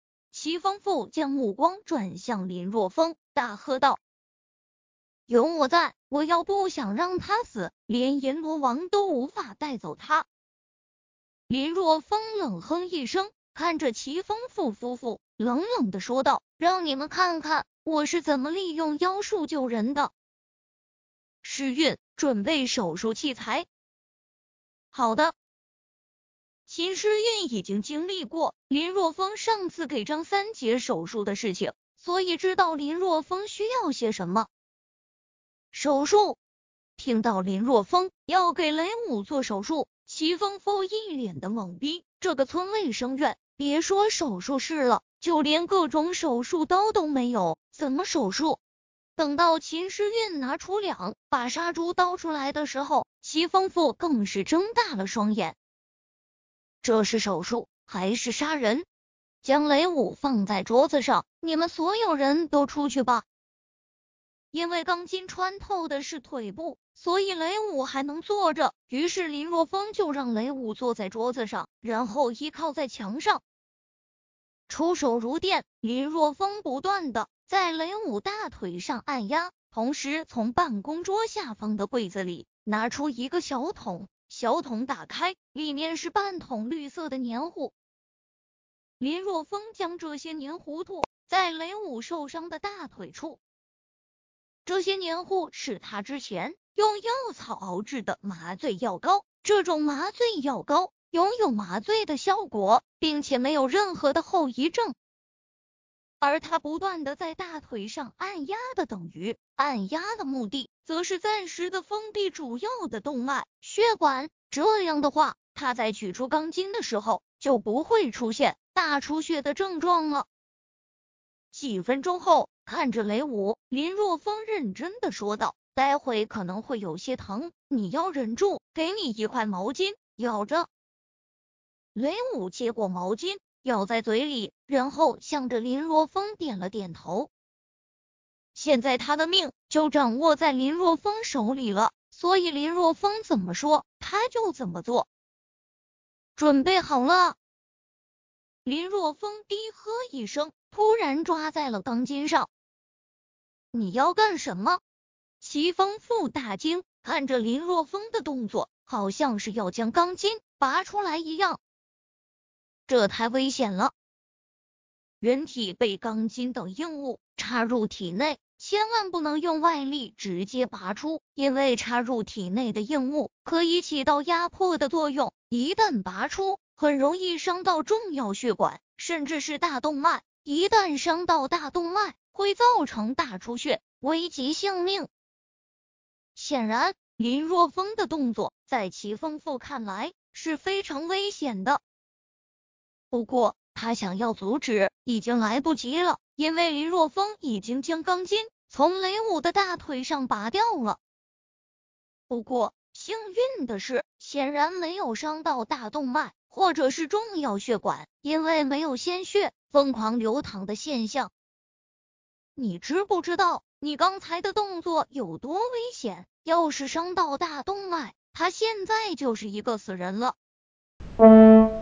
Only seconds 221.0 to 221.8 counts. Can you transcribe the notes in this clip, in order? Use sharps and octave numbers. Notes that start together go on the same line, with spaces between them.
A3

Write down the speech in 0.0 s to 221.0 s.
齐丰富将目光转向林若风，大喝道：“有我在，我要不想让他死，连阎罗王都无法带走他。”林若风冷哼一声，看着齐丰富夫妇，冷冷的说道：“让你们看看。”我是怎么利用妖术救人的？时运，准备手术器材。好的。秦时运已经经历过林若风上次给张三姐手术的事情，所以知道林若风需要些什么。手术。听到林若风要给雷武做手术，齐峰峰一脸的懵逼。这个村卫生院，别说手术室了。就连各种手术刀都没有，怎么手术？等到秦时运拿出两把杀猪刀出来的时候，齐丰富更是睁大了双眼。这是手术还是杀人？将雷武放在桌子上，你们所有人都出去吧。因为钢筋穿透的是腿部，所以雷武还能坐着。于是林若风就让雷武坐在桌子上，然后依靠在墙上。出手如电，林若风不断的在雷武大腿上按压，同时从办公桌下方的柜子里拿出一个小桶，小桶打开，里面是半桶绿色的黏糊。林若风将这些黏糊涂在雷武受伤的大腿处，这些黏糊是他之前用药草熬制的麻醉药膏，这种麻醉药膏。拥有麻醉的效果，并且没有任何的后遗症。而他不断的在大腿上按压的，等于按压的目的，则是暂时的封闭主要的动脉血管。这样的话，他在取出钢筋的时候，就不会出现大出血的症状了。几分钟后，看着雷武，林若风认真的说道：“待会可能会有些疼，你要忍住。给你一块毛巾，咬着。”雷武接过毛巾，咬在嘴里，然后向着林若风点了点头。现在他的命就掌握在林若风手里了，所以林若风怎么说，他就怎么做。准备好了，林若风低喝一声，突然抓在了钢筋上。你要干什么？齐风富大惊，看着林若风的动作，好像是要将钢筋拔出来一样。这太危险了！人体被钢筋等硬物插入体内，千万不能用外力直接拔出，因为插入体内的硬物可以起到压迫的作用，一旦拔出，很容易伤到重要血管，甚至是大动脉。一旦伤到大动脉，会造成大出血，危及性命。显然，林若风的动作在齐丰富看来是非常危险的。不过，他想要阻止已经来不及了，因为林若风已经将钢筋从雷武的大腿上拔掉了。不过，幸运的是，显然没有伤到大动脉或者是重要血管，因为没有鲜血疯狂流淌的现象。你知不知道你刚才的动作有多危险？要是伤到大动脉，他现在就是一个死人了。